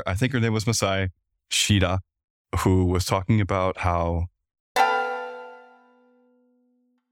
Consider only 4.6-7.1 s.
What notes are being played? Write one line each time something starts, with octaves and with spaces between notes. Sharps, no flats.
B3 A4 F5 G5